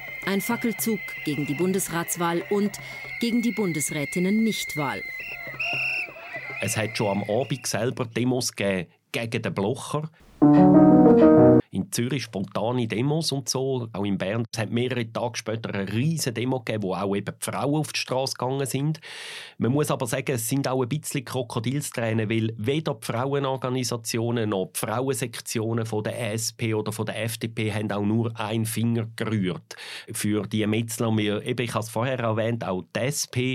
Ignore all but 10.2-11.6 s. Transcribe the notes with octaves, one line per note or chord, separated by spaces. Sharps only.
D3
F#3
D#4
B3
A#3
D#4
B2